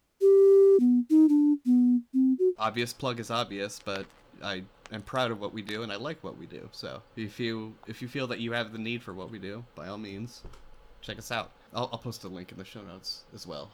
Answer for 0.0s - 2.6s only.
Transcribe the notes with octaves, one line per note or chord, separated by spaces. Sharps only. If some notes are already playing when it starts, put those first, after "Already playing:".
G4
B3
D#4
D4
B3
C4
F#4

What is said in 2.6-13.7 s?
Obvious plug is obvious, but I am proud of what we do and I like what we do. So if you if you feel that you have the need for what we do, by all means, check us out. I'll, I'll post a link in the show notes as well.